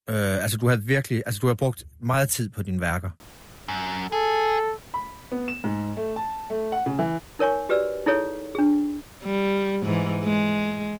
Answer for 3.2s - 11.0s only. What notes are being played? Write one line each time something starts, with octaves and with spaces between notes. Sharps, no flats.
F#2
G#4 A4
B5
B3
E7
G#2
A3
A5
A3
F#5
C#3
E3
D#4 A#4 C#5 G#5 C#6
F#4 G4 B4 D5 E6
D#4 E4 G#4 A4 C#5
D4 G#4
G3
G#2 E3
G#3